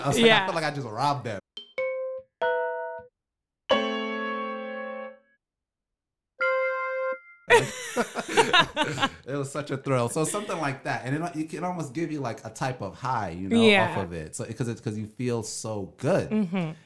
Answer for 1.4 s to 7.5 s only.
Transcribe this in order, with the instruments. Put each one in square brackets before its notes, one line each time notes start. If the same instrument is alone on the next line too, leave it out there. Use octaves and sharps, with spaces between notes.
[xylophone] G7
[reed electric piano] C5 [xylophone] C#7
[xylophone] B4 [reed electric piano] E5 A#5 F#6
[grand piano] A3 C4 C#5 C#6 F#7
[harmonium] C5 [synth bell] F6 C7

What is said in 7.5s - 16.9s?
Like, it was such a thrill. So something like that, and it, it can almost give you like a type of high, you know, Yeah. off of it. So because it's because you feel so good, mm-hmm.